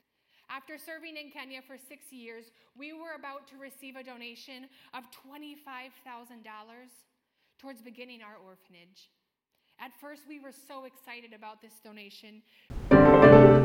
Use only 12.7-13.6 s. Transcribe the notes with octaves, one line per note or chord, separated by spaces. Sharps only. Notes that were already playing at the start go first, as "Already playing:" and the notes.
D3 G3 C4 D5
A4
C5
C3 A3 D4 D5
A4
G4